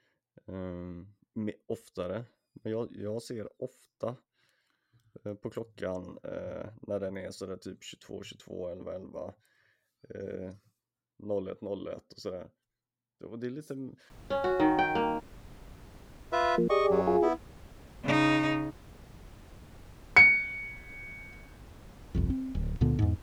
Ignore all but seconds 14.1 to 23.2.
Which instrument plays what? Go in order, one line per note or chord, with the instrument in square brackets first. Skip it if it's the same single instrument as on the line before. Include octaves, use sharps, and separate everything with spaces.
[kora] C#4
F#4
D#3
G5
A#3
[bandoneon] F4 B4 E5
[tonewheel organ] F3 A#3
[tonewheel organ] G4 G#4 D5 [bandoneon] D#5 C#6
[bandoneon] F#2 F#3
[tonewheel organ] F4 G#4
[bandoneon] B3 E4
[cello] C#3 D#4
[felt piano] C#7
[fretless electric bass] G1 C2 F2
C4
D1
C#2 A#2 D3 B3
E2 G#2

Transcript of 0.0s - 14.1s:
um, oftare. Men jag, jag ser ofta eh, på klockan eh, när den är sådär typ 22, 22, 11, 11 eh, 01, 01 och sådär. Och det är lite,